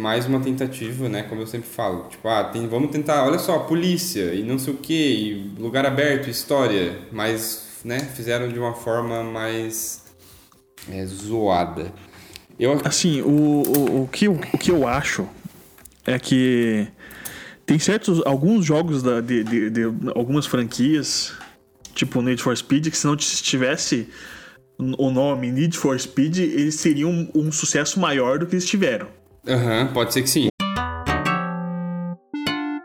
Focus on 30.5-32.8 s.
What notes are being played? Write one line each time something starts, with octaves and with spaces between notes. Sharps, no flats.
G3 D5
E2 B3
D#2 D3 F#3 D#4
F3 G4 C#5 E5
D4
F4 F#5